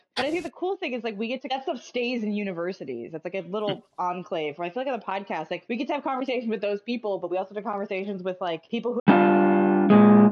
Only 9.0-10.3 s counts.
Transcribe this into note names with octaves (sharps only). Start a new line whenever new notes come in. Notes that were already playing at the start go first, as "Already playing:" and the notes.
G3 D4 F4
A#2 G#3